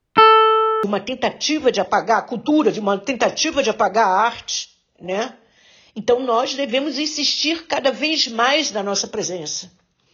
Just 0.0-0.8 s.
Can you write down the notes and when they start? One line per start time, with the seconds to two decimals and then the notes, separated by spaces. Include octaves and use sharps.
0.18 A4